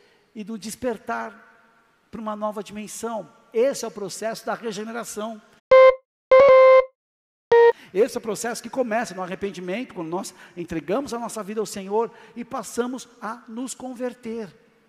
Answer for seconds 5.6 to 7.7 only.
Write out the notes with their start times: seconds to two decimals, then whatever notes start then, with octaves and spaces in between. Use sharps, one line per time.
5.71 C5
6.31 C5
6.40 C#5
6.49 C5
7.52 A#4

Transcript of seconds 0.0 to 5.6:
e do despertar para uma nova dimensão. Esse é o processo da regeneração.